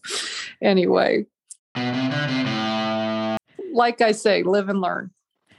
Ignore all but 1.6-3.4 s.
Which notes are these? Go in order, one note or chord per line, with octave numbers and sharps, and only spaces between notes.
B2
C3
D3
C3
A2